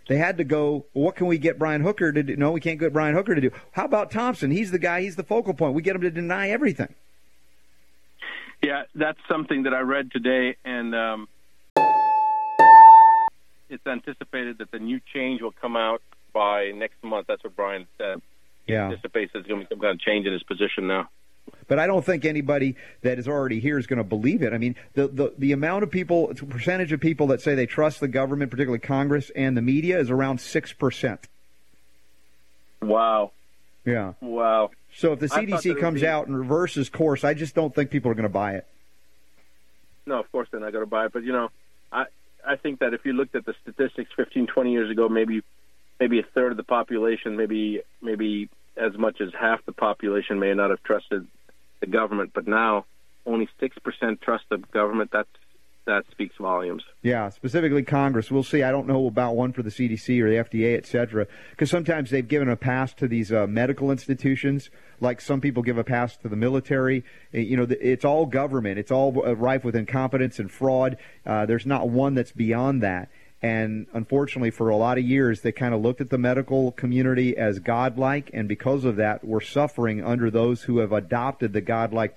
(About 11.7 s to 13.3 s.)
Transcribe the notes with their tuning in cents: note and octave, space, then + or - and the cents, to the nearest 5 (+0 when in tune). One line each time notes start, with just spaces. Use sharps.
A5 -25
A5 +25